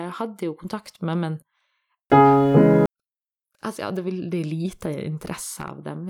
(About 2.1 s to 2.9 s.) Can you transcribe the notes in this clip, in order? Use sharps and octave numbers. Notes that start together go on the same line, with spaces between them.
C#3 G#4
E3 G#3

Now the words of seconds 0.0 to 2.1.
hadde jo kontakt med, men